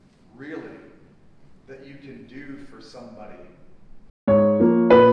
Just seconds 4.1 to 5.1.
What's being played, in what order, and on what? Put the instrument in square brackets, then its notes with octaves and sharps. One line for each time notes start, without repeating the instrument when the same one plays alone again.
[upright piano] G#2 C#5
F3 A#3
A#2 B4